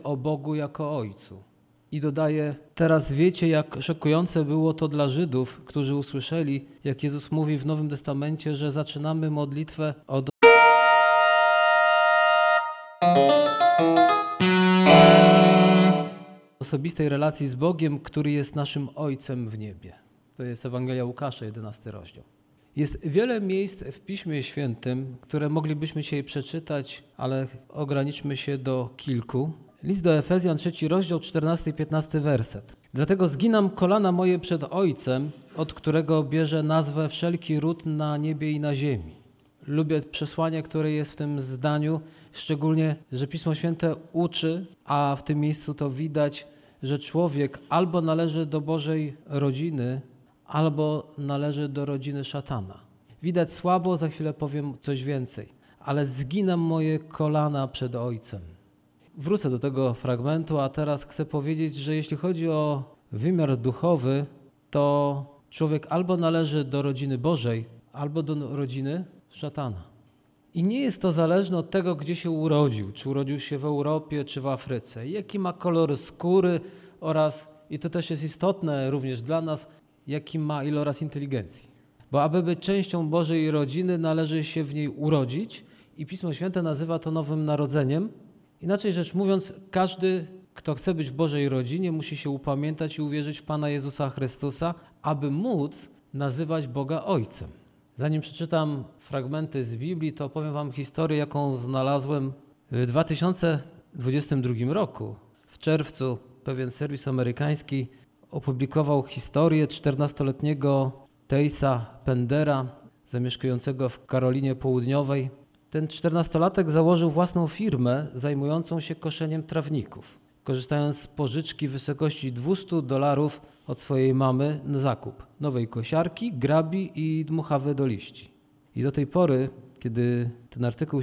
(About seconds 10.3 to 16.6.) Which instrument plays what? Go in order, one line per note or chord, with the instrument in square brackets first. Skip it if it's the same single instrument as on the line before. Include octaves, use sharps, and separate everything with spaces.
[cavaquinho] A#4 [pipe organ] D#5 F5 A#5
[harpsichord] F3
C#3
D4
A4
F4
E3
F4
G#4
[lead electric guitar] F#3
[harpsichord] D3 E3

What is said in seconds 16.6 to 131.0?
osobistej relacji z Bogiem, który jest naszym Ojcem w niebie. To jest Ewangelia Łukasza, 11 rozdział. Jest wiele miejsc w Piśmie Świętym, które moglibyśmy dzisiaj przeczytać, ale ograniczmy się do kilku. List do Efezjan, trzeci rozdział, 14 i 15 werset. Dlatego zginam kolana moje przed Ojcem, od którego bierze nazwę wszelki ród na niebie i na ziemi. Lubię przesłanie, które jest w tym zdaniu, szczególnie, że Pismo Święte uczy, a w tym miejscu to widać, że człowiek albo należy do Bożej rodziny, albo należy do rodziny szatana. Widać słabo, za chwilę powiem coś więcej, ale zginam moje kolana przed Ojcem. Wrócę do tego fragmentu, a teraz chcę powiedzieć, że jeśli chodzi o wymiar duchowy, to człowiek albo należy do rodziny Bożej, albo do rodziny szatana. I nie jest to zależne od tego, gdzie się urodził, czy urodził się w Europie, czy w Afryce, jaki ma kolor skóry oraz, i to też jest istotne również dla nas, jaki ma iloraz inteligencji. Bo aby być częścią Bożej rodziny, należy się w niej urodzić i Pismo Święte nazywa to nowym narodzeniem. Inaczej rzecz mówiąc, każdy, kto chce być w Bożej rodzinie, musi się upamiętać i uwierzyć w Pana Jezusa Chrystusa, aby móc nazywać Boga Ojcem. Zanim przeczytam fragmenty z Biblii, to opowiem Wam historię, jaką znalazłem w 2022 roku. W czerwcu pewien serwis amerykański opublikował historię 14-letniego Teisa Pendera, zamieszkującego w Karolinie Południowej. Ten 14-latek założył własną firmę zajmującą się koszeniem trawników, korzystając z pożyczki w wysokości 200 dolarów od swojej mamy na zakup nowej kosiarki, grabi i dmuchawy do liści. I do tej pory, kiedy ten artykuł